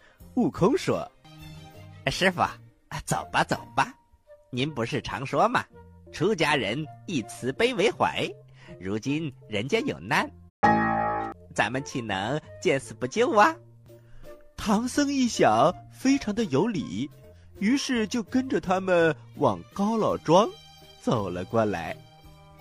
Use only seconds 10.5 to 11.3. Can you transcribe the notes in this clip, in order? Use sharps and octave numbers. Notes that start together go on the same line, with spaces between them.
A1 G#5 A#6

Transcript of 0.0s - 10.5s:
悟空说：“师傅，走吧，走吧。您不是常说吗？出家人以慈悲为怀。如今人家有难，